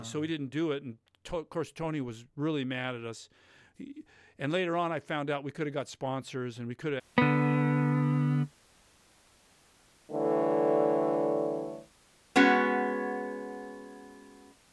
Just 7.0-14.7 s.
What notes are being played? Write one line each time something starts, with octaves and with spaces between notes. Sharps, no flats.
D3 B3
D3 E3 G3 A3 C#5
G#3 B3 C#4 F#4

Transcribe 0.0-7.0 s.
So ah. we didn't do it and to- of course Tony was really mad at us. He- and later on I found out we could have got sponsors and we could have